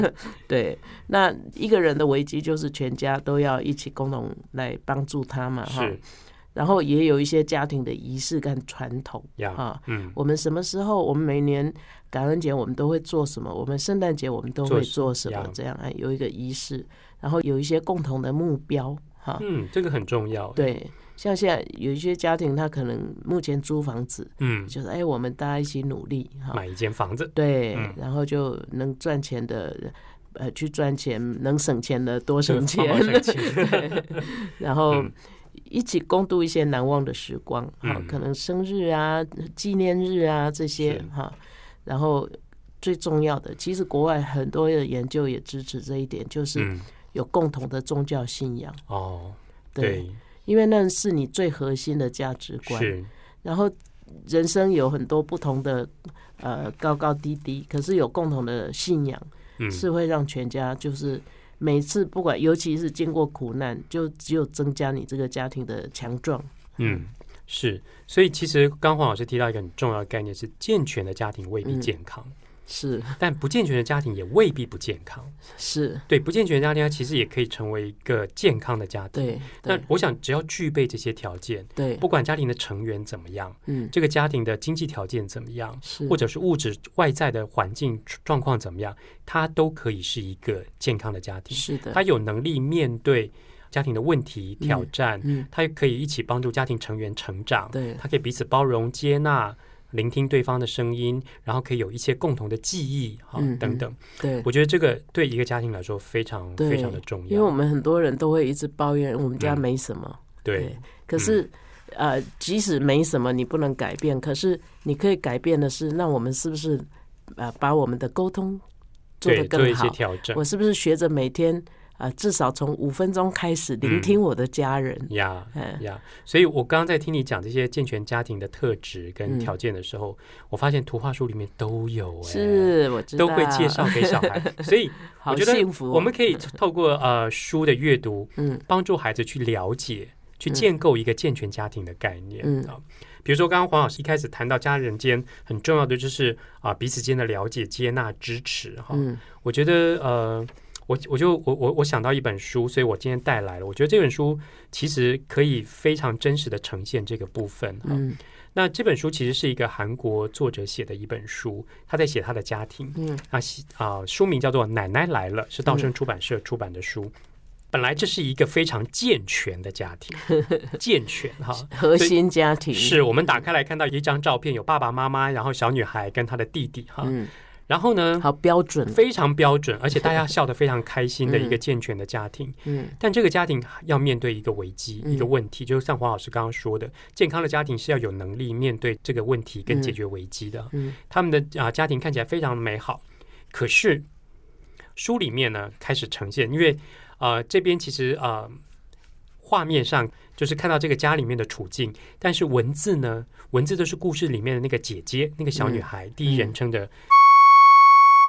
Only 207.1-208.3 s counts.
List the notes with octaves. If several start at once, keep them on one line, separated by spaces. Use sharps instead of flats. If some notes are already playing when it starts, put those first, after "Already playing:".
C#6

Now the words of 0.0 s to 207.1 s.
对。那一个人的危机就是全家都要一起共同来帮助他嘛，哈。然后也有一些家庭的仪式跟传统，哈，嗯，我们什么时候？我们每年感恩节我们都会做什么？我们圣诞节我们都会做什么？这样啊，有一个仪式，然后有一些共同的目标，哈，嗯，这个很重要。对，像现在有一些家庭，他可能目前租房子，嗯，就是哎，我们大家一起努力，哈，买一间房子，对，然后就能赚钱的，呃，去赚钱，能省钱的多省钱，然后。一起共度一些难忘的时光，哈，可能生日啊、纪念日啊这些，哈。然后最重要的，其实国外很多的研究也支持这一点，就是有共同的宗教信仰。哦，对，因为那是你最核心的价值观。是。然后人生有很多不同的呃高高低低，可是有共同的信仰，是会让全家就是。每次不管，尤其是经过苦难，就只有增加你这个家庭的强壮。嗯，是，所以其实刚黄老师提到一个很重要的概念，是健全的家庭未必健康。是，但不健全的家庭也未必不健康。是对不健全的家庭，它其实也可以成为一个健康的家庭。对，那我想只要具备这些条件，对，不管家庭的成员怎么样，嗯，这个家庭的经济条件怎么样，是，或者是物质外在的环境状况怎么样，它都可以是一个健康的家庭。是的，他有能力面对家庭的问题挑战，嗯，他可以一起帮助家庭成员成长，对，他可以彼此包容接纳。聆听对方的声音，然后可以有一些共同的记忆，哈，等等。对，我觉得这个对一个家庭来说非常非常的重要。因为我们很多人都会一直抱怨我们家没什么，对。可是，呃，即使没什么，你不能改变。可是你可以改变的是，那我们是不是呃把我们的沟通做得更好？我是不是学着每天？啊，至少从五分钟开始聆听我的家人。呀呀，所以我刚刚在听你讲这些健全家庭的特质跟条件的时候，我发现图画书里面都有，是我知道。都会介绍给小孩， 所以我觉得我们可以透过呃书的阅读，嗯，帮助孩子去了解、去建构一个健全家庭的概念。啊。比如说，刚刚黄老师一开始谈到家人间很重要的就是啊彼此间的了解、接纳、支持哈。我觉得呃。我我就我我我想到一本书，所以我今天带来了。我觉得这本书其实可以非常真实的呈现这个部分哈。那这本书其实是一个韩国作者写的一本书，他在写他的家庭。嗯，啊，啊，书名叫做《奶奶来了》，是道生出版社出版的书。本来这是一个非常健全的家庭，健全哈， 核心家庭。是我们打开来看到一张照片，有爸爸妈妈，然后小女孩跟她的弟弟哈。然后呢？好标准，非常标准，而且 大家笑得非常开心的一个健全的家庭。嗯，但这个家庭要面对一个危机，一个问题，就像黄老师刚刚说的，健康的家庭是要有能力面对这个问题跟解决危机的。嗯，他们的啊家庭看起来非常美好，可是书里面呢开始呈现，因为啊这边其实啊画面上就是看到这个家里面的处境，但是文字呢，文字都是故事里面的那个姐姐，那个小女孩，第一人称的。